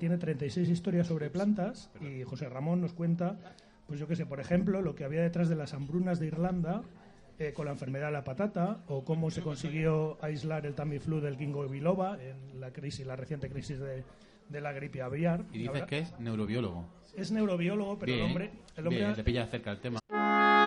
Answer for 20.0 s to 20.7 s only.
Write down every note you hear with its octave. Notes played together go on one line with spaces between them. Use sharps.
G#3 C#4 F4 G#4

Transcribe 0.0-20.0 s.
Tiene 36 historias sobre plantas y José Ramón nos cuenta, pues yo qué sé, por ejemplo, lo que había detrás de las hambrunas de Irlanda eh, con la enfermedad de la patata o cómo se consiguió aislar el Tamiflu del Ginkgo biloba en la crisis, la reciente crisis de, de la gripe aviar. Y La dices verdad- que es neurobiólogo. es neurobiólogo, pero Bien, el hombre, el hombre bien, le pilla cerca el tema.